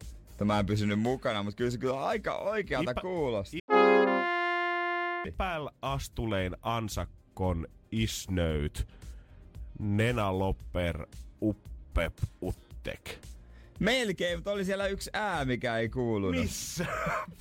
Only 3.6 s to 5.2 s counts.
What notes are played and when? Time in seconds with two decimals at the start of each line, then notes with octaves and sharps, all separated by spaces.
3.70 G3 C4 F4 G#4
4.03 F4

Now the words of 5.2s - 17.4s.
Ipäl astulein ansakon isnöyt Nena Lopper Uppep Uttek. Melkein, mutta oli siellä yksi ää, mikä ei kuulunut. Missä?